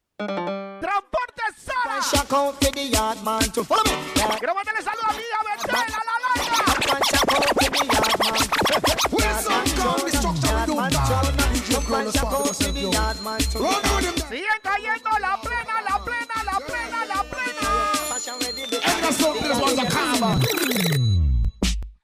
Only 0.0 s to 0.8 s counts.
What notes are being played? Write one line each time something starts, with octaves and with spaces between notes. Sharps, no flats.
G#3
G3
F3
G3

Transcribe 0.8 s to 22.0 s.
Transporte Sara. Shock out to the yard man to follow me. Yard Quiero mandarle saludos a mi amiga Betel, a la larga. man shock out to the yard man. Yard man tune. Yard man tune. Man shock out to the yard man tune. Siguen cayendo la plena, la plena, la plena, la plena. Fashion ready, big And that's something this one's a karma.